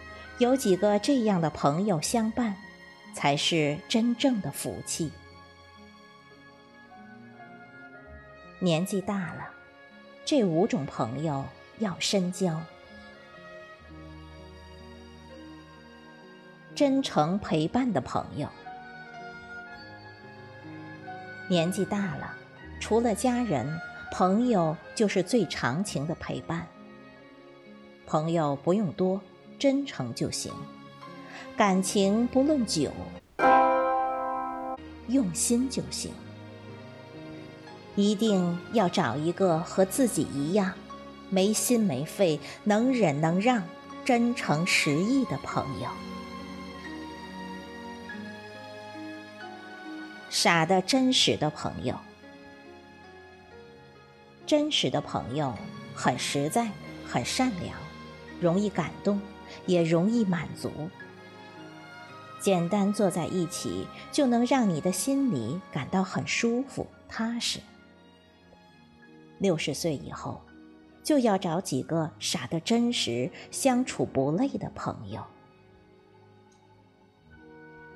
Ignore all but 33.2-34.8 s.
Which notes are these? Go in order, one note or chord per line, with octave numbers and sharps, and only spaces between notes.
C4 E4 F5 G5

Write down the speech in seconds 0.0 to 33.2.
有几个这样的朋友相伴？才是真正的福气。年纪大了，这五种朋友要深交。真诚陪伴的朋友，年纪大了，除了家人，朋友就是最长情的陪伴。朋友不用多，真诚就行。感情不论久，